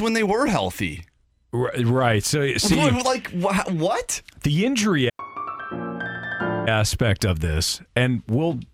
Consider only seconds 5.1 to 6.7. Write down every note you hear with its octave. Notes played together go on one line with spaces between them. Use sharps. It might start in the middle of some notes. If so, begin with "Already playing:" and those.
C#6
D6
E6
G6
A#2 F3 C#4
G6
A6
G6
A6
G6
A2 F3 A3 D4 F6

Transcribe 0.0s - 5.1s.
when they were healthy. Right. So see, like what? the injury